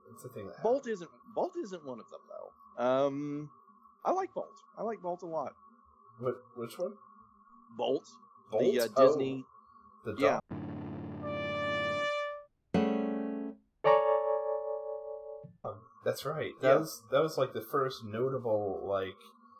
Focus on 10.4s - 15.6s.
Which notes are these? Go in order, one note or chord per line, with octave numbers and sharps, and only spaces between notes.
F#2 A2 D3
D5
G3 A3 C#4 G#4 C5 F#5
A4 C#5 D5 G#5 A#5 C#6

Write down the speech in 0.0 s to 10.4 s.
It's a thing that. Bolt isn't Bolt isn't one of them though. Um, I like Bolt. I like Bolt a lot. What? Which one? Bolt, Bolt? the uh, Oh, Disney. the yeah.